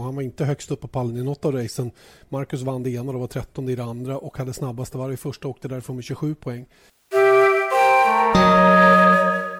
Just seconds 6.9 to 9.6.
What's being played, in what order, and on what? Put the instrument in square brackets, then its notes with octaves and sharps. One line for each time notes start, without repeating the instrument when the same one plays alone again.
[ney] G4 [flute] E5
[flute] A#4 [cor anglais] C5 [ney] G5
[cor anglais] A3
[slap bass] F#3 [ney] C#5 [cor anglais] D#5